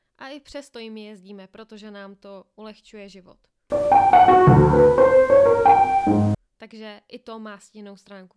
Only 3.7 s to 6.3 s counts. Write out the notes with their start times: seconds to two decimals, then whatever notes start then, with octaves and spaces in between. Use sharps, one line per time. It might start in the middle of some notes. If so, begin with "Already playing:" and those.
3.72 D5
3.92 G5
4.13 F#5
4.28 F#4
4.47 D2
4.73 B4
4.98 C5
5.30 C#5
5.45 A#4
5.65 G5
6.07 G#2